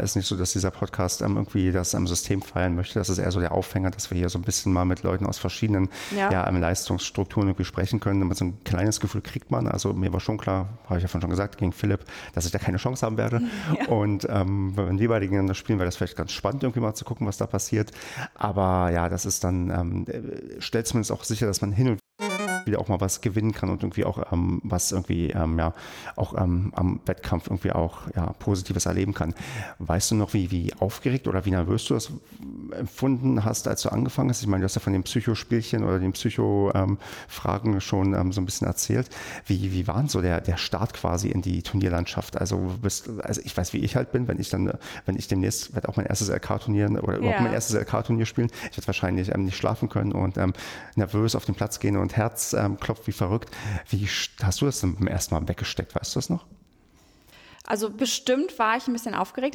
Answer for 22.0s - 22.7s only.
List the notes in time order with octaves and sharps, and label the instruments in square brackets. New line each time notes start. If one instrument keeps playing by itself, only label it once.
[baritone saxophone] G#3 [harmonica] A#4
[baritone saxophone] F#3 [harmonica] D5
[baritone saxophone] G#3 [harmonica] D#5
[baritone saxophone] F#3 [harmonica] F#5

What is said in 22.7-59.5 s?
wieder auch mal was gewinnen kann und irgendwie auch ähm, was irgendwie, ähm, ja, auch ähm, am Wettkampf irgendwie auch ja, Positives erleben kann. Weißt du noch, wie, wie aufgeregt oder wie nervös du das empfunden hast, als du angefangen hast? Ich meine, du hast ja von den Psychospielchen oder den Psycho-Fragen schon ähm, so ein bisschen erzählt. Wie, wie war denn so der, der Start quasi in die Turnierlandschaft? Also, bist, also ich weiß, wie ich halt bin, wenn ich dann, wenn ich demnächst werde auch mein erstes LK-Turnier oder überhaupt Ja. mein erstes LK-Turnier spielen. Ich werde wahrscheinlich ähm, nicht schlafen können und ähm, nervös auf den Platz gehen und Herz ähm, klopft wie verrückt. Wie st- hast du das denn beim ersten Mal weggesteckt? Weißt du das noch? Also bestimmt war ich ein bisschen aufgeregt.